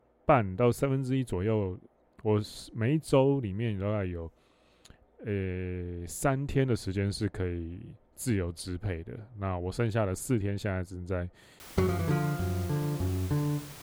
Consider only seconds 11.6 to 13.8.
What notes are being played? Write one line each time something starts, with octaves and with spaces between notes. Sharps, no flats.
F#2 F#3
F3
E3
D3 F3
F#2
D3
F#2
D3